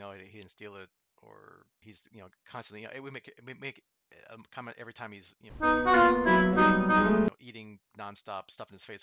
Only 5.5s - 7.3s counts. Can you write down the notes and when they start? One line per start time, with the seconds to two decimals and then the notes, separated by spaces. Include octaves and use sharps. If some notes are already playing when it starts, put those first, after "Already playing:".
5.62 B3 D#4
5.86 B3 F#4
5.94 A#3 F4
6.26 F#3 E4
6.53 F#3
6.57 G3 D#4
6.89 D#4
6.98 G#3
7.05 A3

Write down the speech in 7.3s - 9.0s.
know eating nonstop, stuffing his face